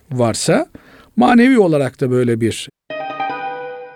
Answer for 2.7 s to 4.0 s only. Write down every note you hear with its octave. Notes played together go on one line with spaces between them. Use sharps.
D#5
G5
D#5
G5
B4